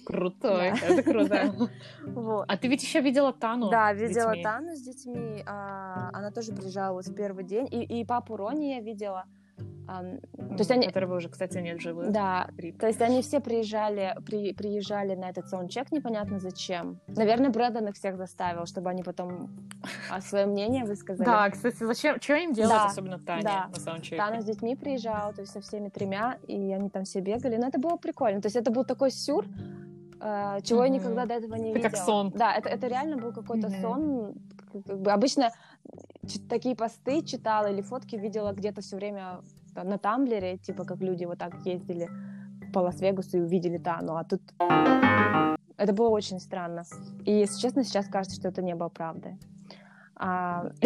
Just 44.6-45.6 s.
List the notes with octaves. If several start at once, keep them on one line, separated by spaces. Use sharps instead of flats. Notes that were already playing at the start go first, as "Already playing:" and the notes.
Already playing: F3
D#3
C4
G#2
G#3
D#3